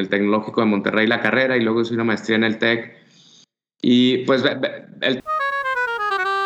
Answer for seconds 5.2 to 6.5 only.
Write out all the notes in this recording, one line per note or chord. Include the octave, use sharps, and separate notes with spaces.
D#5
C#5
C#5
C5
B4
A#4
G#4
G4
F#4
G4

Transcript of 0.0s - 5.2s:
el Tecnológico de Monterrey la carrera y luego hice una maestría en el TEC. Y pues el